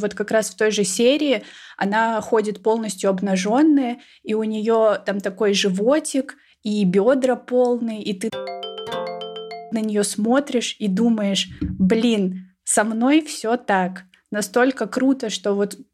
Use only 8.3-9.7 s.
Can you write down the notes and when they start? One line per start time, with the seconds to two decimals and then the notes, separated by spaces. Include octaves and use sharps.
8.32 G3 C5
8.47 F5
8.63 A4
8.78 A4
8.87 A#3
8.92 F3 A3 C5
9.07 F5
9.21 A4
9.36 A4
9.51 F5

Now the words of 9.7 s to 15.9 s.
на нее смотришь и думаешь, блин, со мной все так. Настолько круто, что вот